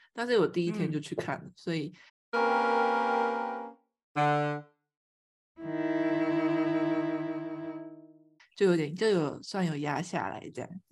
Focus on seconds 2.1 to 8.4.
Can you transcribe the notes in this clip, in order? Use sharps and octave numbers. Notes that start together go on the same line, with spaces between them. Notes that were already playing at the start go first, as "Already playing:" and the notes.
A#3 C4 C#4 G4 A#4 B4
D3
D#3 E4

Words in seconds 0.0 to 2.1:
但是我第一天就去看了，嗯、所以